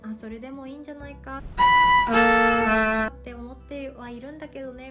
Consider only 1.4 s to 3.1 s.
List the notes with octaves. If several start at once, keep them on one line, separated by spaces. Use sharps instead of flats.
B5
A#3 A4
A3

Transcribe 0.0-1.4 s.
あそれでもいいんじゃないか？